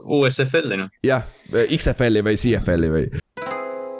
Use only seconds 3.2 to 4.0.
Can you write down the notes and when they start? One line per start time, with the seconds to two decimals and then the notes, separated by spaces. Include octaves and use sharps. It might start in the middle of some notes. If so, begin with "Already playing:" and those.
3.37 B4
3.42 E4
3.46 C4
3.51 G#4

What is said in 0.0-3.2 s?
USFL-i noh. jah, XFL-i või CFL-i või,